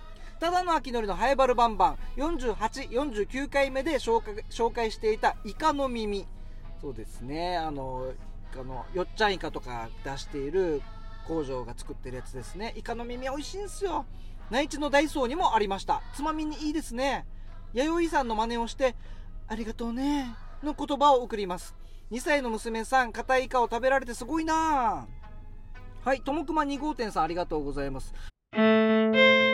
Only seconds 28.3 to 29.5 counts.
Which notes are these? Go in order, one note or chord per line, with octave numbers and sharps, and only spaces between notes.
A3
C5